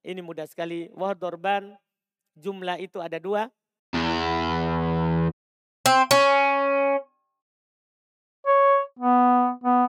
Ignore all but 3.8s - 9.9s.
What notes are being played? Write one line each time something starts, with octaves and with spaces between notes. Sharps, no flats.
E2
C4
C#4
C#5
B3
B3